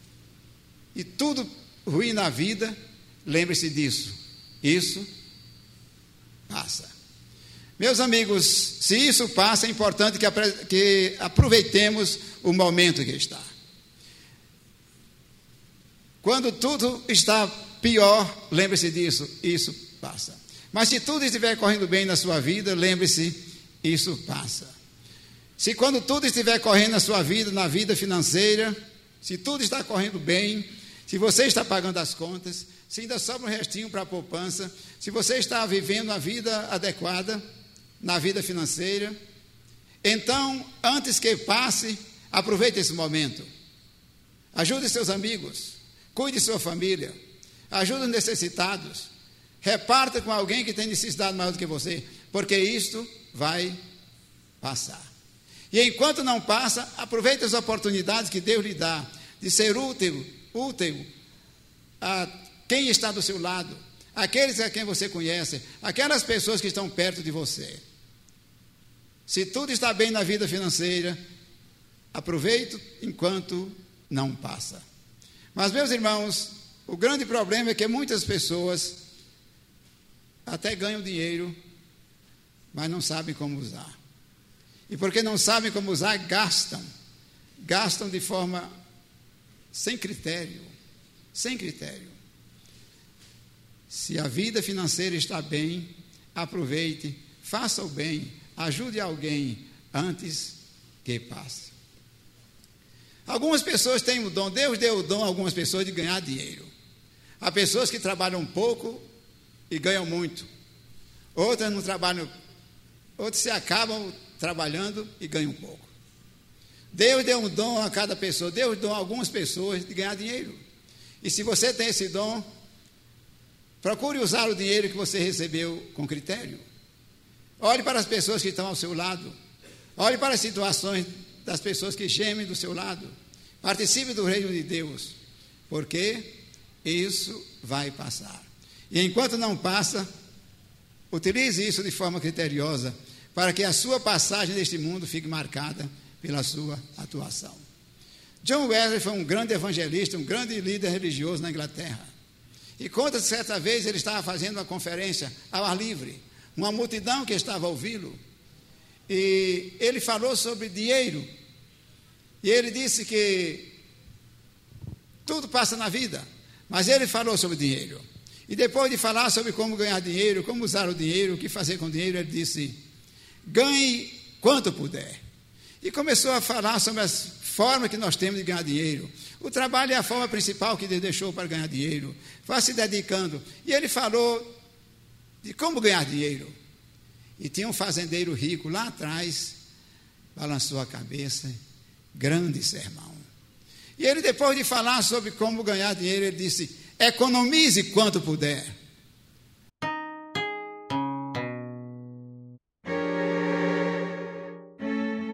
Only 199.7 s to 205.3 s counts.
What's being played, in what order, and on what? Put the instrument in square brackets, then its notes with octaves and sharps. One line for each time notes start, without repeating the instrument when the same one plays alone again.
[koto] D#4
G#4
C#3
B2
[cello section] F3 D4 G4 G#4 A#4 C#5
A3 C#4 A4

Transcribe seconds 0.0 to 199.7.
e tudo ruim na vida, lembre-se disso. Isso passa. Meus amigos, se isso passa, é importante que, aproveitemos o momento que está. Quando tudo está pior, lembre-se disso, isso passa. Mas se tudo estiver correndo bem na sua vida, lembre-se, isso passa. Se quando tudo estiver correndo na sua vida, na vida financeira, se tudo está correndo bem, se você está pagando as contas, se ainda sobra um restinho para a poupança, se você está vivendo a vida adequada na vida financeira, então, antes que passe, aproveite esse momento. Ajude seus amigos, cuide de sua família, ajude os necessitados, reparta com alguém que tem necessidade maior do que você, porque isto vai passar. E enquanto não passa, aproveite as oportunidades que Deus lhe dá de ser útil útil a quem está do seu lado, aqueles a quem você conhece, aquelas pessoas que estão perto de você. Se tudo está bem na vida financeira, aproveite enquanto não passa. Mas, meus irmãos, o grande problema é que muitas pessoas até ganham dinheiro, mas não sabem como usar. E porque não sabem como usar, gastam. Gastam de forma sem critério, sem critério. Se a vida financeira está bem, aproveite, faça o bem, ajude alguém antes que passe. Algumas pessoas têm o dom, Deus deu o dom a algumas pessoas de ganhar dinheiro. Há pessoas que trabalham pouco e ganham muito. Outras não trabalham, outras se acabam trabalhando e ganham pouco. Deus deu um dom a cada pessoa, Deus deu a algumas pessoas de ganhar dinheiro. E se você tem esse dom, procure usar o dinheiro que você recebeu com critério. Olhe para as pessoas que estão ao seu lado. Olhe para as situações das pessoas que gemem do seu lado. Participe do reino de Deus, porque isso vai passar. E enquanto não passa, utilize isso de forma criteriosa, para que a sua passagem neste mundo fique marcada pela sua atuação. John Wesley foi um grande evangelista, um grande líder religioso na Inglaterra. E conta certa vez ele estava fazendo uma conferência ao ar livre, uma multidão que estava ouvindo, e ele falou sobre dinheiro. E ele disse que tudo passa na vida, mas ele falou sobre dinheiro. E depois de falar sobre como ganhar dinheiro, como usar o dinheiro, o que fazer com o dinheiro, ele disse: ganhe quanto puder. E começou a falar sobre as formas que nós temos de ganhar dinheiro. O trabalho é a forma principal que Deus deixou para ganhar dinheiro. Vá se dedicando. E ele falou de como ganhar dinheiro. E tinha um fazendeiro rico lá atrás, balançou a cabeça, grande sermão. E ele, depois de falar sobre como ganhar dinheiro, ele disse: economize quanto puder.